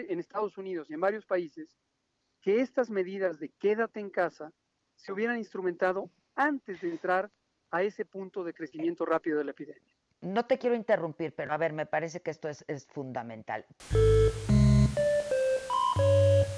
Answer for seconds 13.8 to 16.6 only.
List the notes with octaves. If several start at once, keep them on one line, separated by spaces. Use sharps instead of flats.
G#1 G#2 A4
C2 C3 G#3
D5
C5
B5 C6
G2 C#5